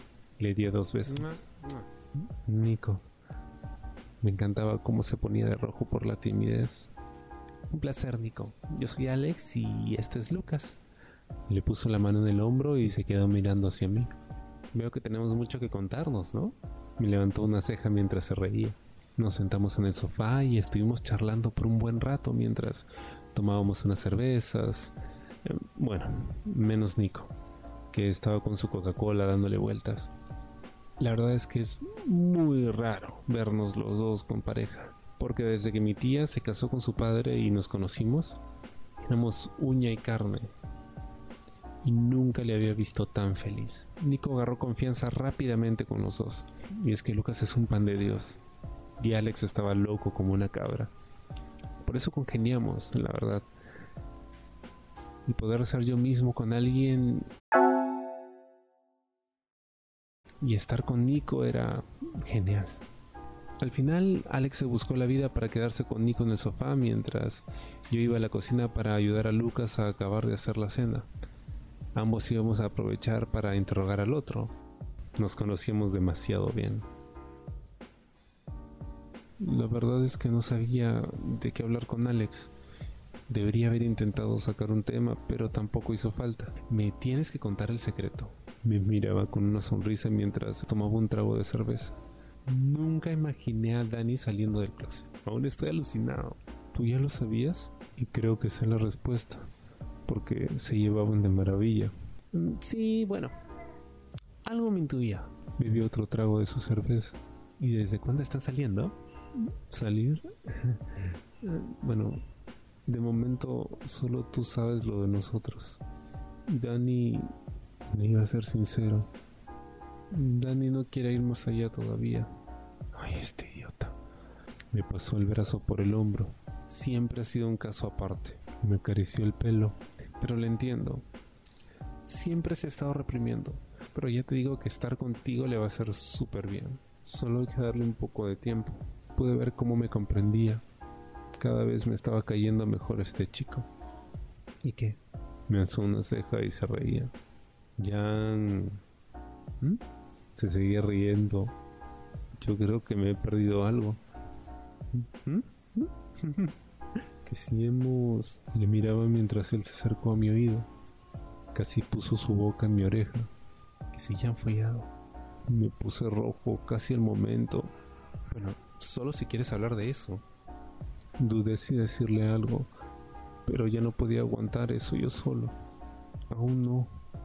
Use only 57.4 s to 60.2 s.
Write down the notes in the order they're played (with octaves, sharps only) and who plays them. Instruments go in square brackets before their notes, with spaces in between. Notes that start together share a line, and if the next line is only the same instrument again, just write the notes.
[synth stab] C4 F#4 E5 F#5 G#5 A5